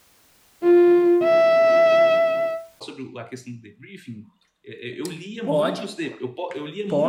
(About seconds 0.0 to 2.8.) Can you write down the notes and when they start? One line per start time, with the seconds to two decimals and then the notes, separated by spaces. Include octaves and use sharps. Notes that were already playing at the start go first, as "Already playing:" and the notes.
0.63 F4
1.24 E5